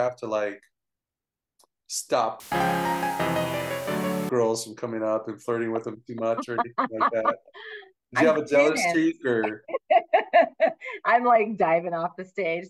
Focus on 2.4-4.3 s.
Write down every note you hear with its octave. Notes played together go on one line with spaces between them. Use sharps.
C#2 C#3 F3 G#5
G5
G#5
A#5
G#5
F2 C3 E3 D#5
D#5
D5
C#5
G2 D3 F#3 A3 D5
C#5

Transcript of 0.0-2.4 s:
have to like stop